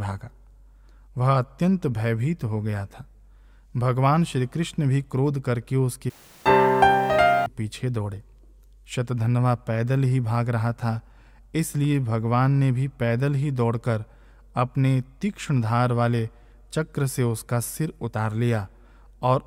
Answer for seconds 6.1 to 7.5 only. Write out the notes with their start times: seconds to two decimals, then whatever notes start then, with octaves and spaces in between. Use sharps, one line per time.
6.46 C3 G3 C4 A5
6.82 G5
7.10 D#5
7.19 F5